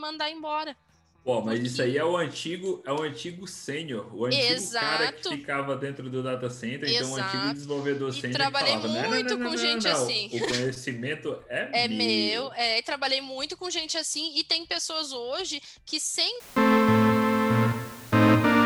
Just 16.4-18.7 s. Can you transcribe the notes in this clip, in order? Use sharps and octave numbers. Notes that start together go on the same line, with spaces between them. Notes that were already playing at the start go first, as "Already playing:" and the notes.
A3 C4
A2
A#2
A2 C4 D#4
A#3 D4